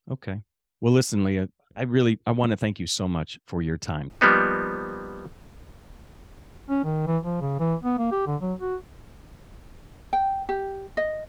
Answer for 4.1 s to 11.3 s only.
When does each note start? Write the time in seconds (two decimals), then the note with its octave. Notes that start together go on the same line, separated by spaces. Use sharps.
4.21 F3 G3 A#3 B3 D#4
6.70 C#4
6.84 D#3
7.07 E3
7.24 F3
7.41 C#3
7.59 E3
7.84 B3
7.98 A#3
8.11 G4
8.27 D3
8.41 F#3
8.60 F#4
10.13 G5
10.49 G4
10.97 D#5